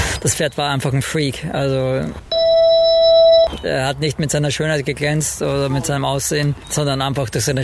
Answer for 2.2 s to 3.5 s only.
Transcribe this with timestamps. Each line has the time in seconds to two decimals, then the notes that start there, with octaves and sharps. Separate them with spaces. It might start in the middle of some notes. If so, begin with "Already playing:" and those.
2.32 E5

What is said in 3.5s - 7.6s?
er hat nicht mit seiner Schönheit geglänzt oder mit seinem Aussehen, sondern einfach durch seine